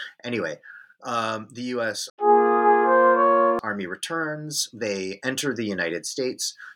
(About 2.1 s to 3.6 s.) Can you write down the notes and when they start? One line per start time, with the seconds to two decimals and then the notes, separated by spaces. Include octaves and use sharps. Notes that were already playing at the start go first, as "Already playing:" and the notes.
2.21 A#3 F4 G#4
2.85 C5
3.16 C#5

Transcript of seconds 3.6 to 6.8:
Army returns. They enter the United States,